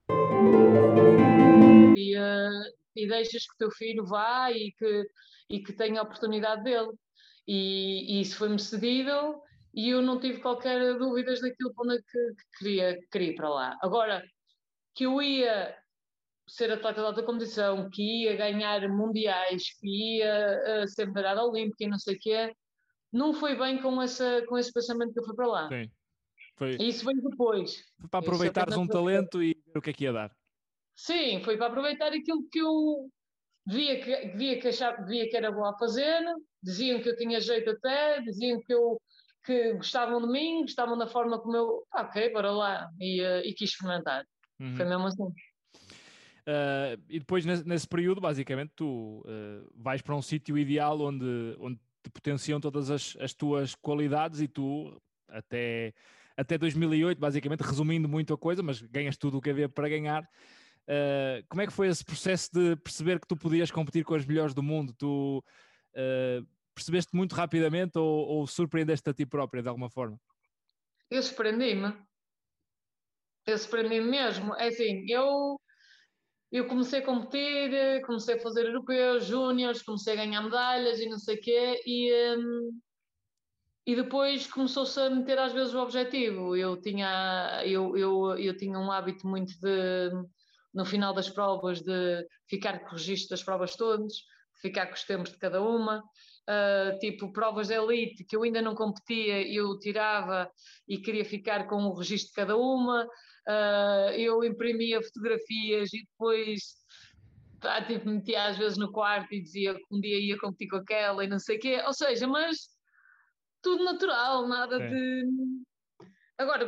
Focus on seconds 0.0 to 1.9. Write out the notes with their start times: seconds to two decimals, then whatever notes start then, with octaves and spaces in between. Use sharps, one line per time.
0.09 E3 A4 C5
0.31 E4 G4
0.38 A3
0.46 B4
0.52 F4 A4
0.67 A2
0.74 D5 F5
0.96 E3 F4 A4
1.18 C4 E4
1.25 E3
1.39 C4
1.54 A3
1.61 C4 E4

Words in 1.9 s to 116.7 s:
e, uh, e deixas que o teu filho vá e que, e que tenha a oportunidade dele. E, e isso foi-me cedido e eu não tive qualquer dúvidas daquilo para onde é que, que queria, queria ir para lá. Agora, que eu ia ser atleta de alta competição, que ia ganhar mundiais, que ia uh, ser medalhada olímpica e não sei o quê, não foi bem com, essa, com esse pensamento que eu fui para lá. Sim. Foi... Isso vem depois. Foi para aproveitares um talento e ver o que é que ia dar. Sim, foi para aproveitar aquilo que eu via que, via que, achava, via que era bom a fazer, diziam que eu tinha jeito até, diziam que eu que gostavam de mim, gostavam da forma como eu, ah, ok, bora lá, e, uh, e quis experimentar. Uhum. Foi mesmo assim. Uh, e depois, nesse, nesse, período, basicamente, tu uh, vais para um sítio ideal onde, onde te potenciam todas as, as tuas qualidades e tu, até, até 2008, basicamente, resumindo muito a coisa, mas ganhas tudo o que havia para ganhar. Uh, como é que foi esse processo de perceber que tu podias competir com as melhores do mundo? Tu percebeste muito rapidamente ou, ou surpreendeste a ti própria de alguma forma? Eu surpreendi-me. Eu surpreendi-me mesmo. É assim, eu eu comecei a competir, comecei a fazer europeus, júniores, comecei a ganhar medalhas e não sei o quê, e, um, e depois começou-se a meter às vezes o objetivo. Eu tinha, eu, eu, eu tinha um hábito muito de, no final das provas, de ficar com o registro das provas todas, ficar com os tempos de cada uma. Uh, tipo provas de elite que eu ainda não competia, eu tirava e queria ficar com o registro de cada uma. Uh, eu imprimia fotografias e depois tá, tipo, metia às vezes no quarto e dizia que um dia ia competir com aquela e não sei o quê. Ou seja, mas tudo natural, nada é. de. Agora,